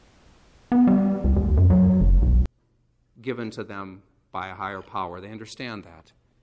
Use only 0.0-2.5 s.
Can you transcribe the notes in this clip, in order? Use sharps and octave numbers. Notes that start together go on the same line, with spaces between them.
B3
G3
C#2
D#2
F#2
F#3
F#1
B1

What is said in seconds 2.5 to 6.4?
given to them by a higher power. They understand that.